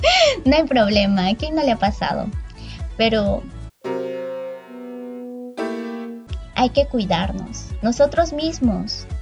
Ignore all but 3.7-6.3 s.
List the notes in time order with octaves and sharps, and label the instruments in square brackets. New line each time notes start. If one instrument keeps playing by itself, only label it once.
[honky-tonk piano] C3 F#3 A#4 [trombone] C5
[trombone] B3
[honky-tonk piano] A3 E4 G4 [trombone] A#3